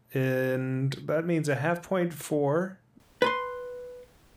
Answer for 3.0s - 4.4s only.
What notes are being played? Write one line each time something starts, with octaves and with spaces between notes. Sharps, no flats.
B4 B5 C6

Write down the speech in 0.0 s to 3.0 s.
And that means a half point for